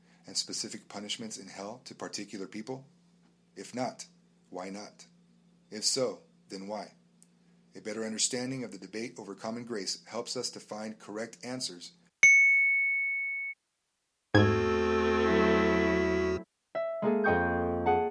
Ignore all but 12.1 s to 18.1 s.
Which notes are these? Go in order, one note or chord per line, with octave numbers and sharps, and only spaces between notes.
C#7
E2 G#2 A3 C4 F#4 G#6
F#3 E4
E5
G#3 A#3 G#4 A4
F2 D#5 G5 C#6 D#6 G6
G#4 F#5 A5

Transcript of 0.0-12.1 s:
and specific punishments in hell to particular people? If not, why not? If so, then why? A better understanding of the debate over common grace helps us to find correct answers